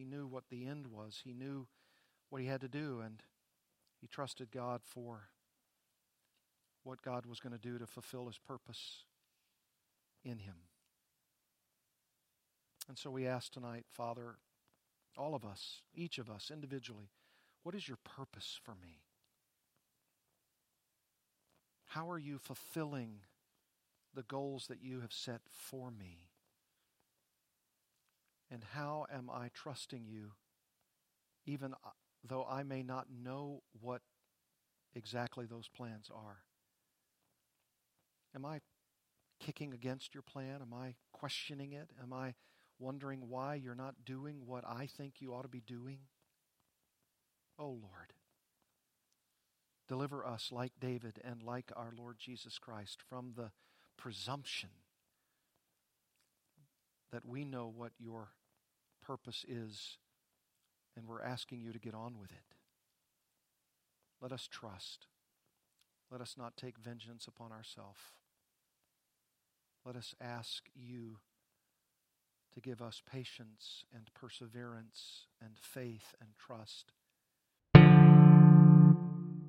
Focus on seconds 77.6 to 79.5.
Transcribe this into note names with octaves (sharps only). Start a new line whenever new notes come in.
D3 F3